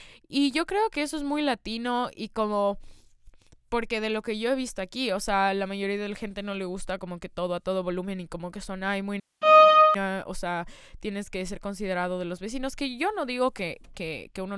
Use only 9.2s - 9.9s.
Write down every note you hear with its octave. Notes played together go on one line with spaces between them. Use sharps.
D#5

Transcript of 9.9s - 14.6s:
o sea, tienes que ser considerado de los vecinos, que yo no digo que, que, que uno